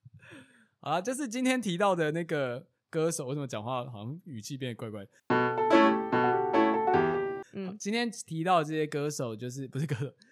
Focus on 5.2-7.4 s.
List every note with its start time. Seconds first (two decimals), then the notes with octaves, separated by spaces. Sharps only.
5.30 B2 A4
5.58 A4
5.70 A3 C#4 E4
5.84 G4
6.12 B2 A4
6.24 F#4
6.33 G4
6.53 A3 C#4 E4 A4
6.74 A4
6.87 F#4
6.94 E2 G4
7.14 G4